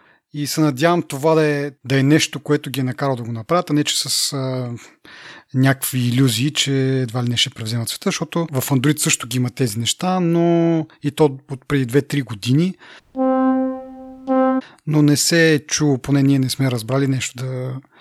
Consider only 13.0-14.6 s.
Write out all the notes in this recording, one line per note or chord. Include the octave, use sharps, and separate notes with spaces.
C4
C4